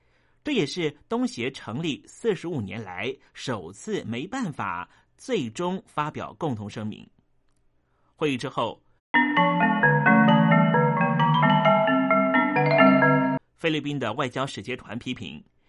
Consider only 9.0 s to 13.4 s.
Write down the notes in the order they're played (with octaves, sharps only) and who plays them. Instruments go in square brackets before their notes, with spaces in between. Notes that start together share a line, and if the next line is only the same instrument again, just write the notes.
[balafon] B3 D4
F3 A5
G#3 B3
D3
F3 A3 C#4
E3 A5
G3 B3
D3
F3 A#3
D#3 A#5
B5
G3 B3
A5
G3 G#5
C4
G3
B3 D4
D3 F#5
D#5
E5
G3 C4
D#5
D3